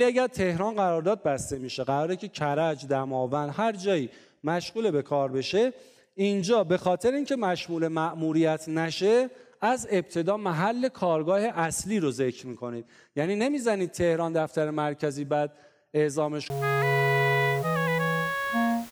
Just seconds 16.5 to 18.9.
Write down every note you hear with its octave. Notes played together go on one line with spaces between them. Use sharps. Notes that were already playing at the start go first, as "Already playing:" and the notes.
Already playing: C#3
G#4
B4
E3 D#5
C#5
B4
C#5
A#3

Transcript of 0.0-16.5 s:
اگر تهران قرارداد بسته میشه قراره که کرج دماوند هر جایی مشغول به کار بشه اینجا به خاطر اینکه مشمول مأموریت نشه از ابتدا محل کارگاه اصلی رو ذکر می‌کنید. یعنی نمی‌زنید تهران دفتر مرکزی بعد اعزامش